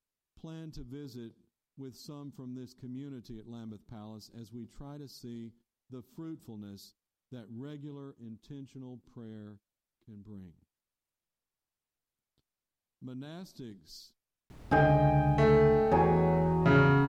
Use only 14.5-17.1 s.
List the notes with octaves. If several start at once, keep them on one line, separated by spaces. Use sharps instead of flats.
C#2 D3 D#5 G5 G#5
A3
E2 F#3 G#4
C#3